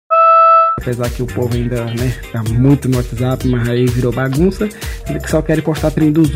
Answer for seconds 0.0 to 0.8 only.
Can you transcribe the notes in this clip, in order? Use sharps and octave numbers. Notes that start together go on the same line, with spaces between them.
E5